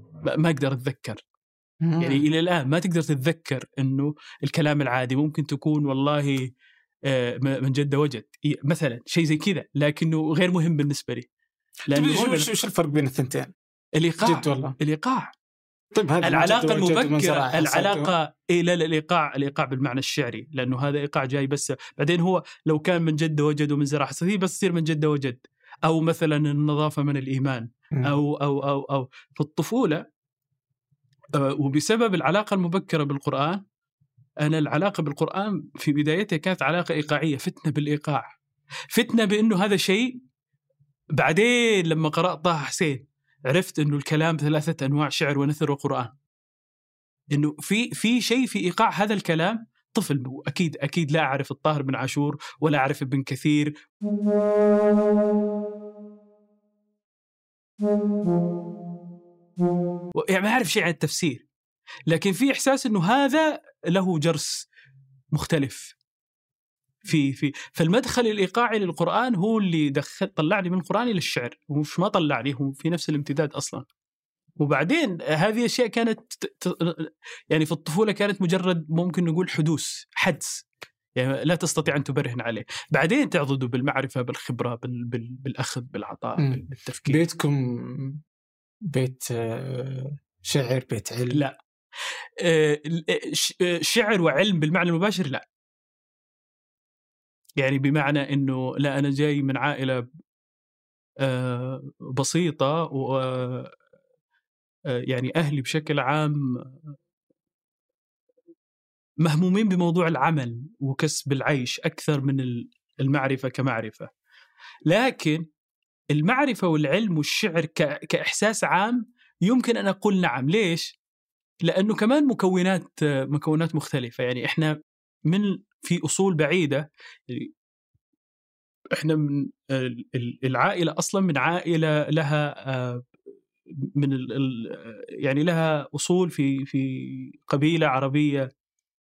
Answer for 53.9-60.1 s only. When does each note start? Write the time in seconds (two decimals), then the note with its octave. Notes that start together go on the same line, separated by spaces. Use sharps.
54.01 G#3
54.23 G#3
57.80 G#3
58.23 F3
59.58 F3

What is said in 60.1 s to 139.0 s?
يعني ما أعرف شيء عن التفسير. لكن في إحساس أنه هذا له جرس مختلف. في في فالمدخل الإيقاعي للقرآن هو اللي دخل طلعني من القران إلى الشعر ومش ما طلعني هو في نفس الامتداد أصلا. وبعدين هذه أشياء كانت يعني في الطفولة كانت مجرد ممكن نقول حدوث حدس يعني لا تستطيع أن تبرهن عليه. بعدين تعضد بالمعرفة بالخبرة بال بال بالأخذ بالعطاء مم. بالتفكير. بيتكم بيت آه، شعر بيت علم؟ لا. آه، آه، شعر وعلم بالمعنى المباشر لا. يعني بمعنى إنه لا أنا جاي من عائلة آه، بسيطة و آه، يعني أهلي بشكل عام مهمومين بموضوع العمل وكسب العيش أكثر من ال- المعرفة كمعرفة. لكن المعرفة والعلم والشعر كإحساس عام يمكن أن أقول نعم. ليش؟ لأنه كمان مكونات مكونات مختلفة. يعني إحنا من في أصول بعيدة. إحنا من ال- ال- العائلة أصلا من عائلة لها آه، من يعني لها أصول في في قبيلة عربية